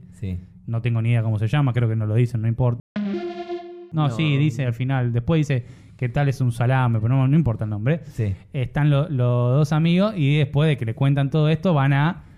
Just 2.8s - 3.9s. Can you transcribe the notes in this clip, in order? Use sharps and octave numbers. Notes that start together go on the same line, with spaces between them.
G#3
G3
F4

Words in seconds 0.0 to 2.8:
Sí. No tengo ni idea cómo se llama, creo que no lo dicen, no importa.